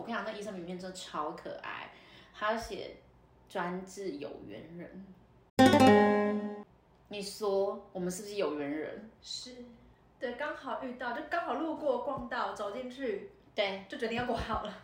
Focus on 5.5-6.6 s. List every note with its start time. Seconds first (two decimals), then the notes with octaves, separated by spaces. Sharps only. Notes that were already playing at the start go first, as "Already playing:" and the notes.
5.59 C4
5.66 F#4
5.73 D4
5.80 C4
5.87 G#3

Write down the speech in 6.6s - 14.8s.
你说我们是不是有缘人？是，对，刚好遇到，就刚好路过逛到，走进去对就决定要挂号了。